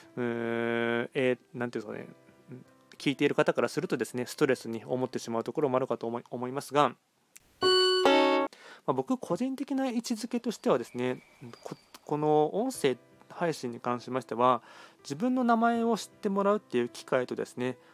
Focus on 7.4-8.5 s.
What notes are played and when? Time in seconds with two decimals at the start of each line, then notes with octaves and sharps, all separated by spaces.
7.62 F#4 F#6
8.05 C#4 D#4 A4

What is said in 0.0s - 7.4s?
うーえー、なんていうんですかね、聞いている方からするとですね、ストレスに思ってしまうところもあるかと思い思いますが、ま